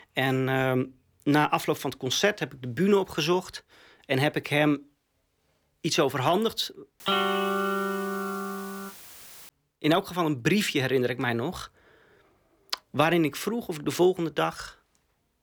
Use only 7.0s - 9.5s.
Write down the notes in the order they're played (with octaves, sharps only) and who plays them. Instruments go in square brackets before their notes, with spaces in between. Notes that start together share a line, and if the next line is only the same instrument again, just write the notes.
[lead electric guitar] G3 F#4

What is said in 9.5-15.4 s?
In elk geval een briefje herinner ik mij nog. Waarin ik vroeg of ik de volgende dag